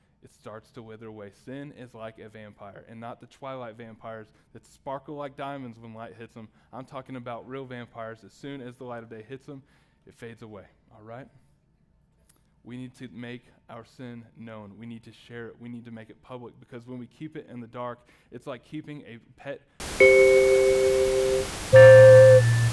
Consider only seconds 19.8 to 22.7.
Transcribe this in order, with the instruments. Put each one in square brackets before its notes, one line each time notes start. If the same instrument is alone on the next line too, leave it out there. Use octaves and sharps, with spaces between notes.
[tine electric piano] G4 C5 C#7
[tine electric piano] A#2 A6 [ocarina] C5